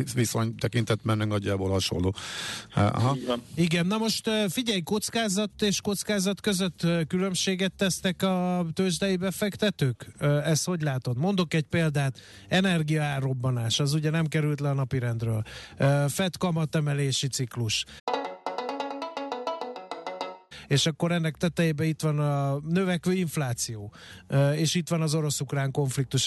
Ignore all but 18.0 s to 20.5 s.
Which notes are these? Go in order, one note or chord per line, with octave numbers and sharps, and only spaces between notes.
B3
C#4
F#3
F#3
B3
C#4
C#4
C#4
E4
C#4
B3
E4
B3
F#3
E3
F#3
F#3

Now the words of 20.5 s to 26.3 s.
és akkor ennek tetejében itt van a növekvő infláció, és itt van az orosz-ukrán konfliktus.